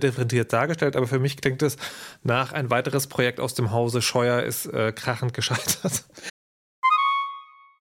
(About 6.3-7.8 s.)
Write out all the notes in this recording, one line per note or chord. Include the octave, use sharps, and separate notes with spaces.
C6
D#6
C#6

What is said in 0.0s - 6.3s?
differenziert dargestellt, aber für mich klingt es nach ein weiteres Projekt aus dem Hause Scheuer ist äh, krachend gescheitert.